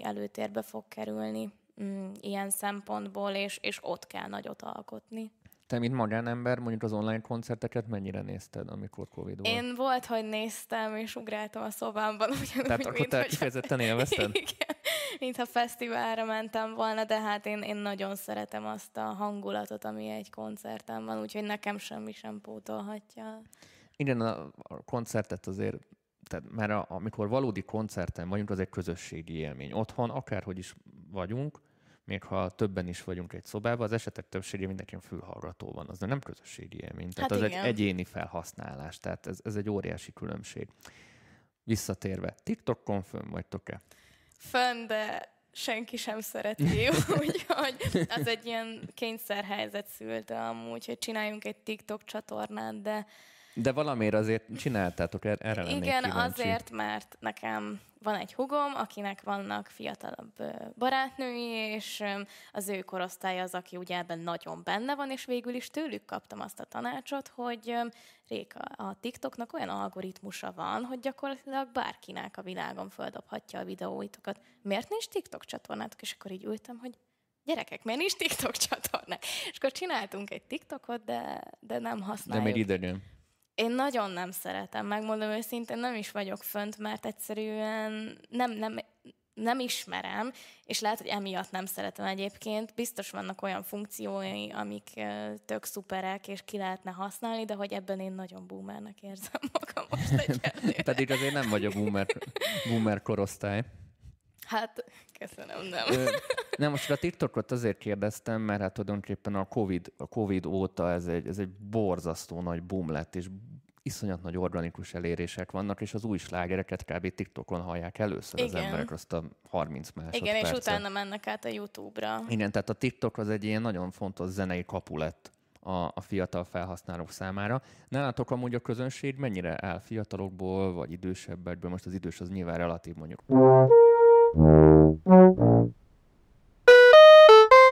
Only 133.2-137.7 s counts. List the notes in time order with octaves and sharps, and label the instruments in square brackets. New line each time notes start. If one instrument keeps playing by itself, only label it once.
[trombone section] C3
A#4
D#2
F#3
A#1
[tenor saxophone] B4
D#5
A4
C5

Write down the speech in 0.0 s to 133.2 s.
előtérbe fog kerülni mm, ilyen szempontból, és, és ott kell nagyot alkotni. Te, mint magánember, mondjuk az online koncerteket mennyire nézted, amikor Covid volt? Én volt, hogy néztem, és ugráltam a szobámban. Ugyanúgy, Tehát akkor te kifejezetten élvezted? Igen, mintha fesztiválra mentem volna, de hát én, én nagyon szeretem azt a hangulatot, ami egy koncerten van, úgyhogy nekem semmi sem pótolhatja. Igen, a, a koncertet azért tehát, mert a, amikor valódi koncerten vagyunk, az egy közösségi élmény. Otthon, akárhogy is vagyunk, még ha többen is vagyunk egy szobában, az esetek többsége mindenki fülhallgató van, az nem közösségi élmény. Tehát hát az igen. egy egyéni felhasználás, tehát ez, ez egy óriási különbség. Visszatérve, TikTokon fönn vagytok-e? Fönn, de senki sem szereti, úgyhogy az egy ilyen kényszerhelyzet szülte amúgy, hogy csináljunk egy TikTok csatornát, de de valamiért azért csináltátok, er-, erre Igen, azért, mert nekem van egy hugom, akinek vannak fiatalabb barátnői, és az ő korosztály az, aki ugye ebben nagyon benne van, és végül is tőlük kaptam azt a tanácsot, hogy Réka, a TikToknak olyan algoritmusa van, hogy gyakorlatilag bárkinek a világon földobhatja a videóitokat. Miért nincs TikTok csatornátok? És akkor így ültem, hogy gyerekek, miért nincs TikTok csatornák? És akkor csináltunk egy TikTokot, de, de nem használjuk. De még idegen. Én nagyon nem szeretem, megmondom őszintén, nem is vagyok fönt, mert egyszerűen nem, nem, nem ismerem, és lehet, hogy emiatt nem szeretem egyébként. Biztos vannak olyan funkciói, amik tök szuperek, és ki lehetne használni, de hogy ebben én nagyon boomernek érzem magam most Pedig azért nem vagy a boomer, boomer korosztály. Hát, köszönöm, nem. Ö, nem, most a TikTokot azért kérdeztem, mert hát tulajdonképpen a COVID, a COVID óta ez egy, ez egy borzasztó nagy boom lett, és iszonyat nagy organikus elérések vannak, és az új slágereket kb. TikTokon hallják először Igen. az emberek azt a 30 másodpercet. Igen, és utána mennek át a YouTube-ra. Igen, tehát a TikTok az egy ilyen nagyon fontos zenei kapu lett a, a fiatal felhasználók számára. Nálatok amúgy a közönség mennyire áll fiatalokból, vagy idősebbekből, most az idős az nyilván relatív, mondjuk